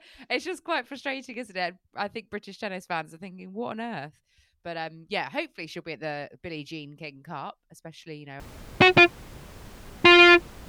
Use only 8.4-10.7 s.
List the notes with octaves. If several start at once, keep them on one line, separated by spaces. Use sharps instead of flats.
F#4
F4
F4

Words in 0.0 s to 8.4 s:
it's just quite frustrating, isn't it? I think British tennis fans are thinking, "What on earth?" But um, yeah, hopefully she'll be at the Billie Jean King Cup, especially you know